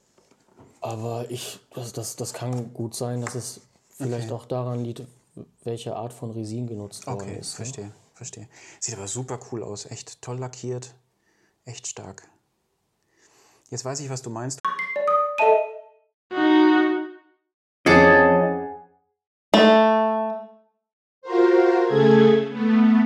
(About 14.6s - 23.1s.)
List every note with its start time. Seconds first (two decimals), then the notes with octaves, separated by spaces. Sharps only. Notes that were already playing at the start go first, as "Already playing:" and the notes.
14.65 C#6
14.79 C7
14.96 D5
15.08 D#6
15.38 A4 D#5 E5 A5 D#7
16.33 D#4 F#4
17.86 F2 E3 C#4 G#4 D#5 F#5 A5 D6
19.54 A3
21.22 F4 F#4 A#4 C5
21.85 C#3 A3 G#4 A4 G#6
22.49 A3 B3